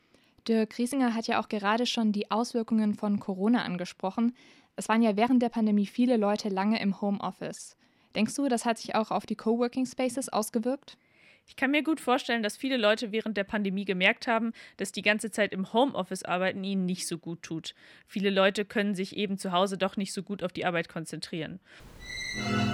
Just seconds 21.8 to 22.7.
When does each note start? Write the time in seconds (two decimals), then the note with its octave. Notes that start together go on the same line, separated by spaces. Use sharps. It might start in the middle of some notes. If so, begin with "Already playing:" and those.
21.98 B6 C7
22.31 G#2 B2 F5 E6 F#6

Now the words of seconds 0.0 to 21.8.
Dirk Riesinger hat ja auch gerade schon die Auswirkungen von Corona angesprochen. Es waren ja während der Pandemie viele Leute lange im Homeoffice. Denkst du, das hat sich auch auf die Coworking Spaces ausgewirkt? Ich kann mir gut vorstellen, dass viele Leute während der Pandemie gemerkt haben, dass die ganze Zeit im Homeoffice arbeiten ihnen nicht so gut tut. Viele Leute können sich eben zu Hause doch nicht so gut auf die Arbeit konzentrieren.